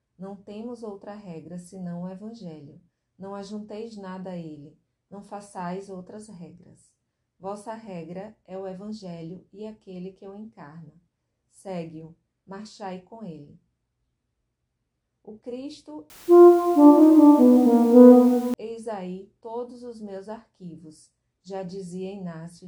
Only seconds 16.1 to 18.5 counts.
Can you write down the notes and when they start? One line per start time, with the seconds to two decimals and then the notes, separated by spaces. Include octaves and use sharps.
16.28 F4
16.76 D4
16.96 D#4
17.17 D4
17.37 B3
17.64 A#3
17.91 B3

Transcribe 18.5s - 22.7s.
eis aí todos os meus arquivos, já dizia Inácio